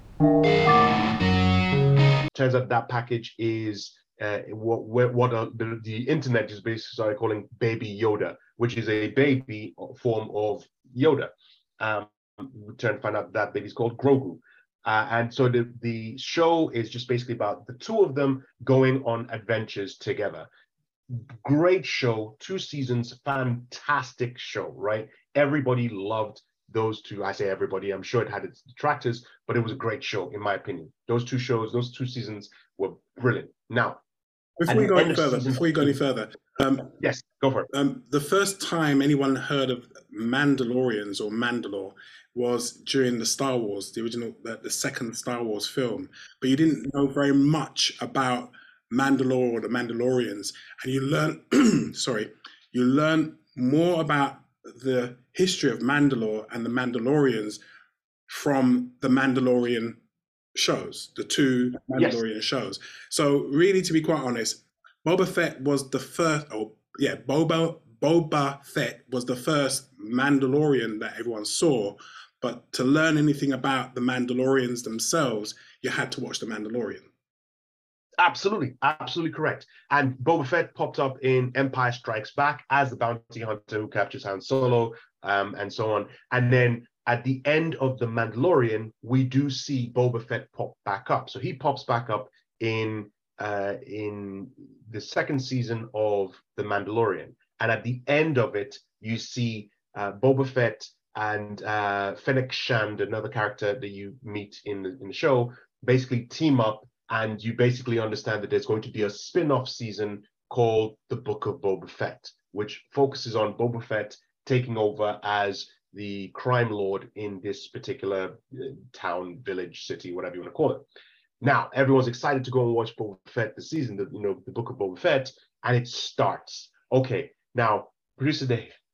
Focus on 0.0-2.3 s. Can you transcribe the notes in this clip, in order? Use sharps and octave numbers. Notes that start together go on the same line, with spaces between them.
D#3 D4 E5
F#2 G#4 F5
D#2 A2 F#5 D6 A6
F#2 F#3 F#4
C#3
C2 D#4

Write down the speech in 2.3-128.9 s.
Turns out that package is uh, what what, uh, the, the internet is basically started calling Baby Yoda, which is a baby form of Yoda. Um, we turn find out that baby's called Grogu. Uh, and so the, the show is just basically about the two of them going on adventures together. Great show, two seasons, fantastic show, right? Everybody loved those two. I say everybody, I'm sure it had its detractors, but it was a great show, in my opinion. Those two shows, those two seasons were brilliant. Now, before we go any further, before we go any further, um, yes, go for it. Um, the first time anyone heard of Mandalorians or Mandalore was during the Star Wars, the original, the, the second Star Wars film, but you didn't know very much about Mandalore or the Mandalorians, and you learn, sorry, you learn more about the history of Mandalore and the Mandalorians from the Mandalorian shows, the two Mandalorian yes. shows. So really, to be quite honest, Boba Fett was the first. Oh, yeah, Boba Boba Fett was the first Mandalorian that everyone saw. But to learn anything about the Mandalorians themselves, you had to watch The Mandalorian. Absolutely, absolutely correct. And Boba Fett popped up in Empire Strikes Back as the bounty hunter who captures Han Solo, um, and so on. And then at the end of The Mandalorian, we do see Boba Fett pop back up. So he pops back up in uh, in the second season of The Mandalorian. And at the end of it, you see uh, Boba Fett and uh, Fennec Shand, another character that you meet in the, in the show, basically team up. And you basically understand that there's going to be a spin off season called The Book of Boba Fett, which focuses on Boba Fett taking over as the crime lord in this particular uh, town, village, city, whatever you want to call it. Now, everyone's excited to go and watch Boba Fett the season, the, you know, the book of Boba Fett, and it starts. Okay, now, producer Dave,